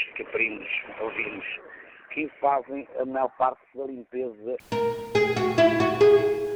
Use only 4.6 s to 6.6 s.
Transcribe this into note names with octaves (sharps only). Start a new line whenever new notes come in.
A#4
G#4
F#4
E4
F#4
G#4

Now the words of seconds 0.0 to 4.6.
caprinos, ovinos, que fazem a maior parte da limpeza